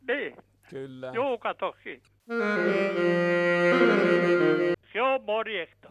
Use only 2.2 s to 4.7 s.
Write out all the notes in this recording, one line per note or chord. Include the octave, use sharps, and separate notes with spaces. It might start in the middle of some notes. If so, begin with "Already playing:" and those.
A#3
G#3
F3
G3
F3
C4
A#3
G#3
G3
F3
F3
D#3
F3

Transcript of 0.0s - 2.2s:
Niin. Kyllä. Juu, katoksi.